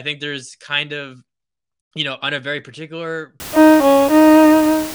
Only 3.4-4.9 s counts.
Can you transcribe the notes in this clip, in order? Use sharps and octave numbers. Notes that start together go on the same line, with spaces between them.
D#4
C#4
D#4